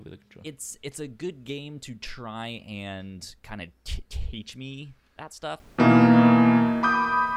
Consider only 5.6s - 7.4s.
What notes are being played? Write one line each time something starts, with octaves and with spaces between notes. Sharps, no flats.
B2 E3 A#3 D#4 E4
B5 D6 D#6 G6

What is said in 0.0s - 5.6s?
with a controller. it's it's a good game to try and kind of t- teach me that stuff